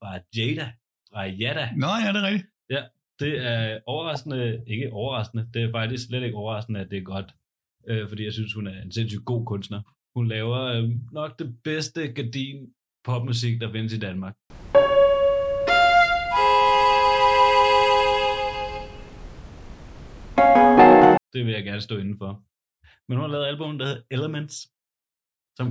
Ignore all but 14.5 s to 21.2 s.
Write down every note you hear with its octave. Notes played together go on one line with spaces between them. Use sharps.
C#5
F5
G#4 C5 B5
C#4 F5
B3 C#4 G#4
D#3 F#3 F5 F#5 G#5 A5
D2 F#5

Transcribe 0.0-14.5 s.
fra Jada, fra Jada. Nå ja, det er rigtigt. Det er overraskende, ikke overraskende, det er faktisk slet ikke overraskende, at det er godt. Øh, fordi jeg synes, hun er en sindssygt god kunstner. Hun laver øh, nok det bedste gardin popmusik, der findes i Danmark.